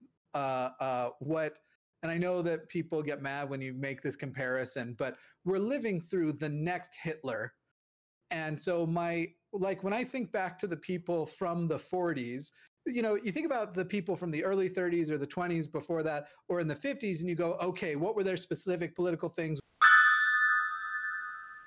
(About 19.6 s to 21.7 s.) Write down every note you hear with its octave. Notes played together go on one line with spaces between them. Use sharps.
D#6 E6 F#6 G6 A6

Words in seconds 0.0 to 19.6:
uh, uh, what and i know that people get mad when you make this comparison but we're living through the next hitler and so my like when i think back to the people from the 40s you know you think about the people from the early 30s or the 20s before that or in the 50s and you go okay what were their specific political things